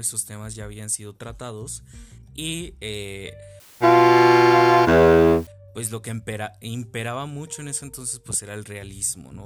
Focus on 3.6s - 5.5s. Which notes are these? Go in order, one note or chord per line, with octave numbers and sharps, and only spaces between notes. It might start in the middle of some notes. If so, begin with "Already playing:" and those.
B2 F4
E2